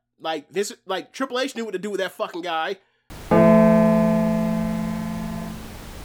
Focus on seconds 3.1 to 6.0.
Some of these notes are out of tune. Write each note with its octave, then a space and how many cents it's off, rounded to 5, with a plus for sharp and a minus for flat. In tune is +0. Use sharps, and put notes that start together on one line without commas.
F3 -40 A3 +0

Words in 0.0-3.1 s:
like this, like Triple H knew what to do with that fucking guy.